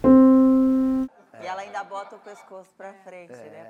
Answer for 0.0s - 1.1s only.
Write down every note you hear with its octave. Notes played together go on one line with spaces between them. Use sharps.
C4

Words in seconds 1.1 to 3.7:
E ela ainda bota o pescoço pra frente, né?